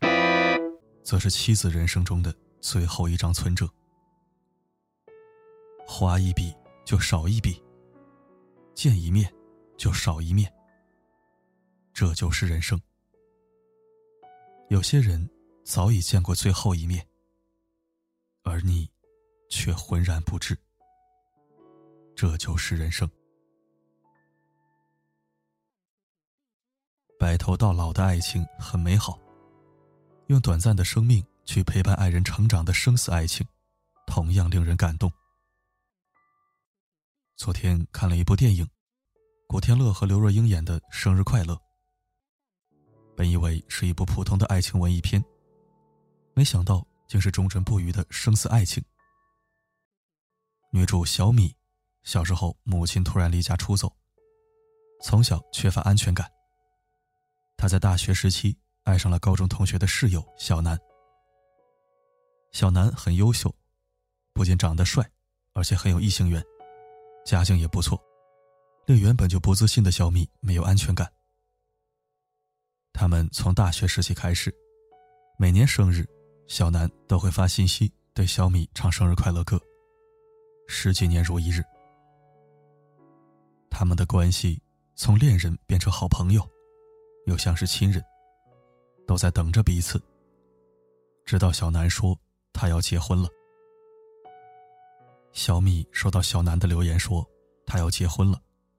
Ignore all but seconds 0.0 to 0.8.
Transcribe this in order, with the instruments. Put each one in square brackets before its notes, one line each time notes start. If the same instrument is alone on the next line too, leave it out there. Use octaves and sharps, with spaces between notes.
[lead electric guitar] C4 F4 [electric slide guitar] E4 B4 [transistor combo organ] D5 B5 D#6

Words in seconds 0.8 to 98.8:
则是妻子人生中的最后一张存折。花一笔就少一笔，见一面就少一面。这就是人生。有些人早已见过最后一面，而你，却浑然不知。这就是人生。白头到老的爱情很美好，用短暂的生命去陪伴爱人成长的生死爱情，同样令人感动。昨天看了一部电影，古天乐和刘若英演的《生日快乐》。本以为是一部普通的爱情文艺片，没想到竟是忠贞不渝的生死爱情。女主小米，小时候母亲突然离家出走，从小缺乏安全感。他在大学时期爱上了高中同学的室友小南。小南很优秀，不仅长得帅，而且很有异性缘，家境也不错，令原本就不自信的小米没有安全感。他们从大学时期开始，每年生日，小南都会发信息对小米唱生日快乐歌，十几年如一日。他们的关系从恋人变成好朋友。又像是亲人，都在等着彼此。直到小南说他要结婚了，小米收到小南的留言说他要结婚了，